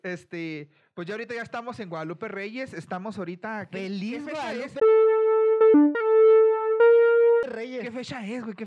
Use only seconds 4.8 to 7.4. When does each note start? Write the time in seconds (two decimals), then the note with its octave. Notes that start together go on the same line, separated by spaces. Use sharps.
4.81 A4
5.61 A4
5.74 D4
5.95 A#4
6.00 A4
6.80 A#4